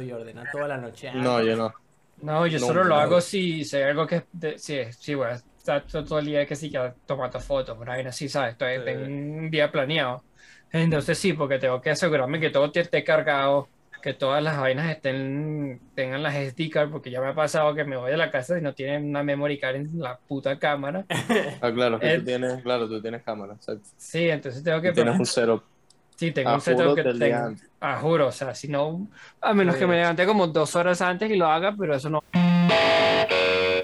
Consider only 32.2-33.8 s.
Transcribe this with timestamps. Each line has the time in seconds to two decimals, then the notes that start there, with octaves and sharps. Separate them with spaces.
32.35 F3
32.69 G4 A4 B4 E5 G5 G#5
33.31 A#4 C#5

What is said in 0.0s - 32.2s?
y ordena toda la noche. antes. no, yo no. No, yo No, solo lo hago si, si hay algo que... de- si, si voy a estar todo, el día que sí que tomando fotos, por ahí así, ¿sabes? Estoy, Sí. tengo un día planeado. Entonces sí, porque tengo que asegurarme que todo esté cargado, que todas las vainas estén, tengan las SD card, porque ya me ha pasado que me voy de la casa y no tienen una memory card en la puta cámara. Ah, claro, que Eh, tú tienes, claro, tú tienes cámara, exacto. Sí, entonces tengo que... Y tienes un setup. Sí, tengo Ah, un setup que tengo. Ah, juro, o sea, si no, a menos que me levante como dos horas antes y lo haga, pero eso no